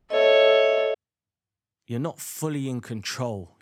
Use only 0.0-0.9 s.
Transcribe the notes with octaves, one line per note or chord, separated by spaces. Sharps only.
A4 C#5 D#5 E5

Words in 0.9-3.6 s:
you're not fully in control.